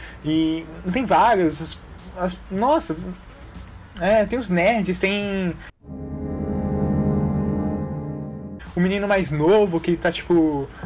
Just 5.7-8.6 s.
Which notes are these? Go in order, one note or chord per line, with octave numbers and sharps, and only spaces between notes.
F1 D#2 D3 G3 G#3 C4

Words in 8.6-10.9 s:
o menino mais novo que tá, tipo,